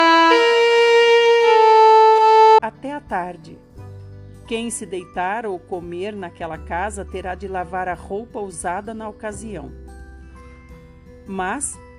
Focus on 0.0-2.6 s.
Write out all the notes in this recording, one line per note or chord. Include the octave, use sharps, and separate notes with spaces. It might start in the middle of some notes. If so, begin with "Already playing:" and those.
Already playing: E4
A#4
A4
A4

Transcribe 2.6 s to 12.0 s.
até a tarde. Quem se deitar ou comer naquela casa terá de lavar a roupa usada na ocasião. Mas,